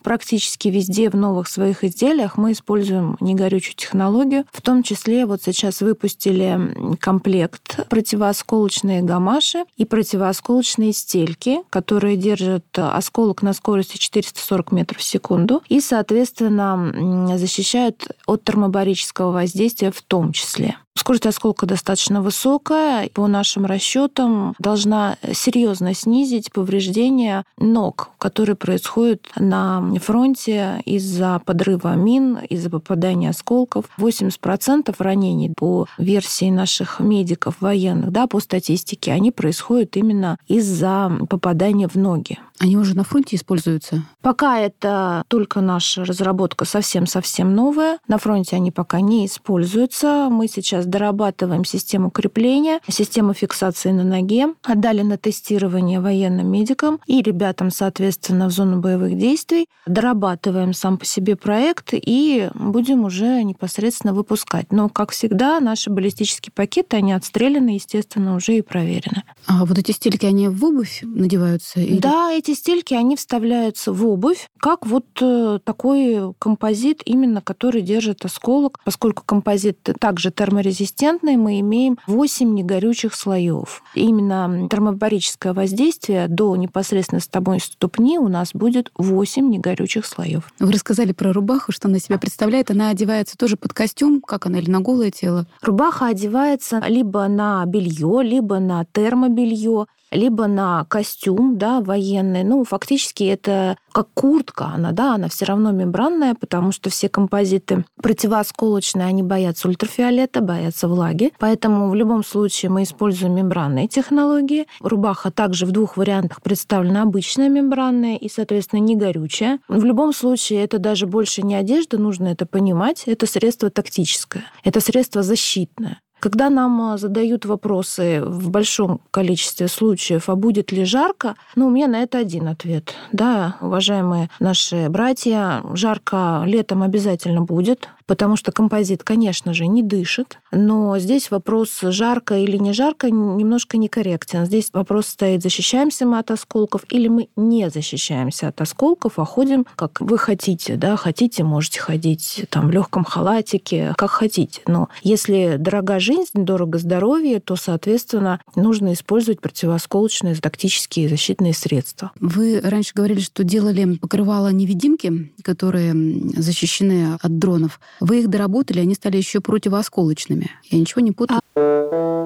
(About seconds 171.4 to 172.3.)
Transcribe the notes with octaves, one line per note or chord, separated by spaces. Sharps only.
D3
E3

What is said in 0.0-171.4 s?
Практически везде в новых своих изделиях мы используем негорючую технологию. В том числе вот сейчас выпустили комплект противоосколочные гамаши и противоосколочные стельки, которые держат осколок на скорости 440 метров в секунду и, соответственно, защищают от термобарического воздействия в том числе. Скорость осколка достаточно высокая. По нашим расчетам должна серьезно снизить повреждения ног, которые происходят на фронте из-за подрыва мин, из-за попадания осколков. 80% ранений по версии наших медиков военных, да, по статистике, они происходят именно из-за попадания в ноги. Они уже на фронте используются? Пока это только наша разработка совсем-совсем новая. На фронте они пока не используются. Мы сейчас дорабатываем систему крепления, систему фиксации на ноге, отдали на тестирование военным медикам и ребятам, соответственно, в зону боевых действий. Дорабатываем сам по себе проект и будем уже непосредственно выпускать. Но, как всегда, наши баллистические пакеты, они отстреляны, естественно, уже и проверены. А вот эти стельки, они в обувь надеваются? Или... Да, эти стельки, они вставляются в обувь, как вот э, такой композит, именно который держит осколок. Поскольку композит также терморезистентный, мы имеем 8 негорючих слоев. Именно термобарическое воздействие до непосредственно с тобой ступни у нас будет 8 негорючих слоев. Вы рассказали про рубаху, что она себя представляет. Она одевается тоже под костюм, как она, или на голое тело? Рубаха одевается либо на белье, либо на термобелье либо на костюм да, военный. Ну, фактически это как куртка она, да, она все равно мембранная, потому что все композиты противоосколочные, они боятся ультрафиолета, боятся влаги. Поэтому в любом случае мы используем мембранные технологии. Рубаха также в двух вариантах представлена обычная мембранная и, соответственно, не горючая. В любом случае это даже больше не одежда, нужно это понимать. Это средство тактическое, это средство защитное. Когда нам а, задают вопросы в большом количестве случаев, а будет ли жарко, ну, у меня на это один ответ. Да, уважаемые наши братья, жарко летом обязательно будет потому что композит, конечно же, не дышит, но здесь вопрос жарко или не жарко немножко некорректен. Здесь вопрос стоит, защищаемся мы от осколков или мы не защищаемся от осколков, а ходим, как вы хотите, да, хотите, можете ходить там в легком халатике, как хотите. Но если дорога жизнь, дорого здоровье, то, соответственно, нужно использовать противоосколочные тактические защитные средства. Вы раньше говорили, что делали покрывало невидимки, которые защищены от дронов. Вы их доработали, они стали еще противоосколочными. Я ничего не путаю?